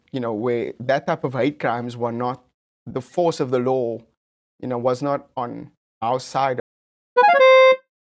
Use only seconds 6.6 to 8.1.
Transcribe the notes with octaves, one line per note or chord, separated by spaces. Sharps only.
B4
G#5
F5
C#5
C5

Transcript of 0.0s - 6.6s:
you know, where that type of hate crimes were not the force of the law, you know, was not on our side